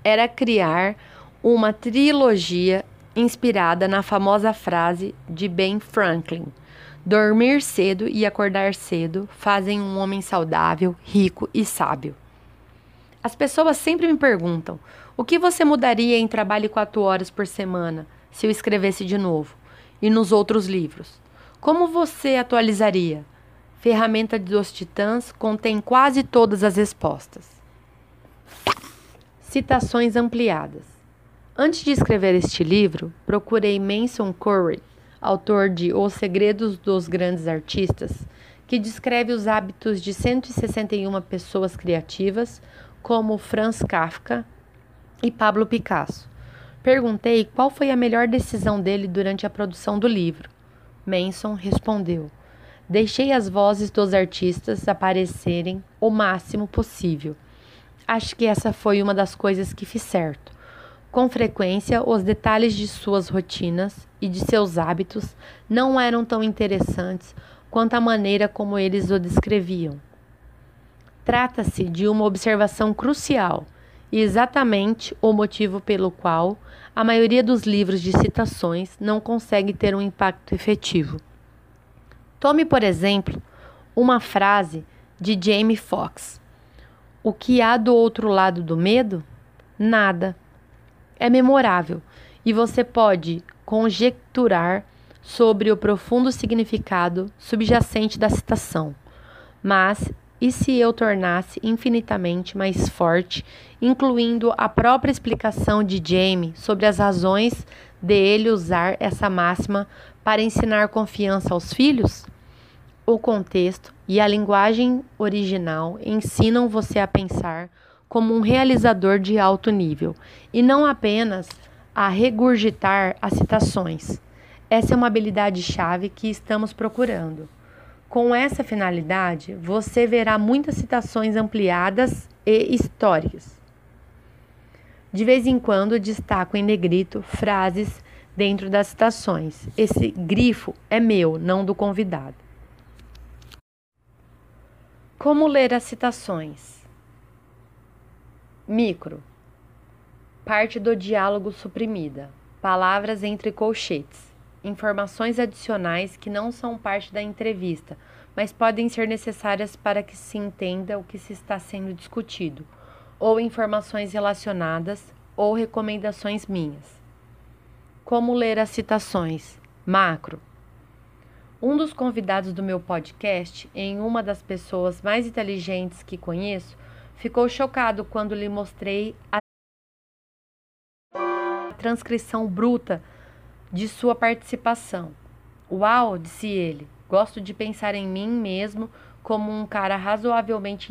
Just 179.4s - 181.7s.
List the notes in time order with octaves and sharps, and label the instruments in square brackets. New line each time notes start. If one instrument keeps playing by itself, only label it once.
[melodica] G3 G5 B5 [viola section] F4 [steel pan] C#5 D6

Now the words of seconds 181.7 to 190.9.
transcrição bruta de sua participação. Uau, disse ele, gosto de pensar em mim mesmo como um cara razoavelmente